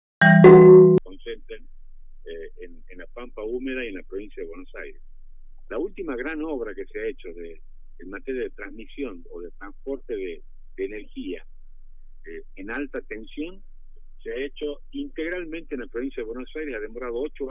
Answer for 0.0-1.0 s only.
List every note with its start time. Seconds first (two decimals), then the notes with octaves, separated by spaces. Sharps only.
0.21 E3 G3
0.44 F#4 B4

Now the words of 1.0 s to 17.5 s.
concentren eh, en, la pampa húmeda y en la provincia de Buenos Aires. La última gran obra que se ha hecho de, en materia de transmisión o de transporte de, energía eh, en alta tensión se ha hecho integralmente en la provincia de Buenos Aires, ha demorado ocho